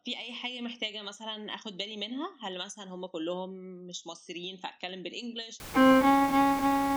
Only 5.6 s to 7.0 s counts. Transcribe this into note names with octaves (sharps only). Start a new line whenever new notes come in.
C4
C#4
C#4
C#4